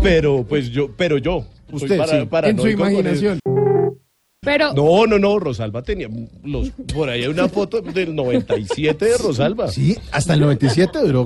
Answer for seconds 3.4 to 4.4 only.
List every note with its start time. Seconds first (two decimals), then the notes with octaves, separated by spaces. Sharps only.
3.46 C3 F3 G4
3.56 G#4
3.66 G4
3.76 F4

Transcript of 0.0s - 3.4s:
Pero pues yo, pero yo. Usted, sí. En su imaginación.